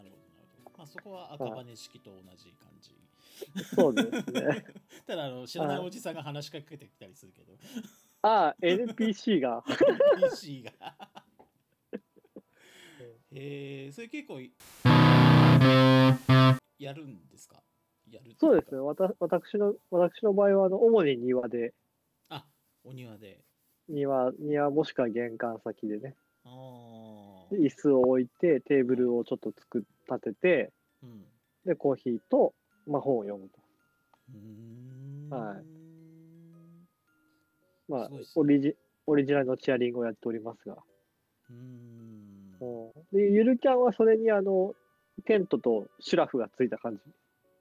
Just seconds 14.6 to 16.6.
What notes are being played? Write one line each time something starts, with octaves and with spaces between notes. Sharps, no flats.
B2 D#3
C3 C4
C3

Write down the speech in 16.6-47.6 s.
やるんですか？やるそうですね。わた私の、私の場合は、あの、主に庭で、あ、お庭で。庭、庭もしくは玄関先でね、あ椅子を置いて、テーブルをちょっと作っ立てて、うん。で、コーヒーと、まあ、本を読むと。はいまあねオリジ、オリジナルのチアリングをやっておりますが。うーん。うんで、ゆるキャンはそれに、あの、テントとシュラフがついた感じ。